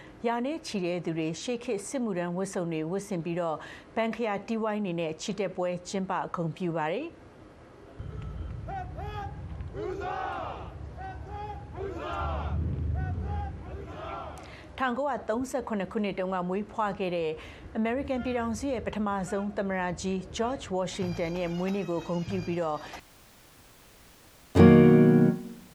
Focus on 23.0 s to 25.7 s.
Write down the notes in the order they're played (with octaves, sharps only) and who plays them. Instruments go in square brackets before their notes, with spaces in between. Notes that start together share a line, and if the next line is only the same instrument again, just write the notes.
[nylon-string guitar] B2 D3 D#3 F#3 A#3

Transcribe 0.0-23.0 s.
ယာနဲ့ချီတဲ့သူတွေရှေ့ခေတ်စစ်မှုထမ်းဝတ်စုံတွေဝတ်ဆင်ပြီးတော့ဘန်ခရာတီဝိုင်းနေနဲ့ချီတက်ပွဲကျင်းပအကုန်ပြုပါတယ်။ 1938ခုနှစ်တုန်းကမွေးဖွားခဲ့တဲ့ American ပြည်ထောင်စုရဲ့ပထမဆုံးသမ္မတကြီး George Washington ရဲ့မွေးနေ့ကိုဂုဏ်ပြုပြီးတော့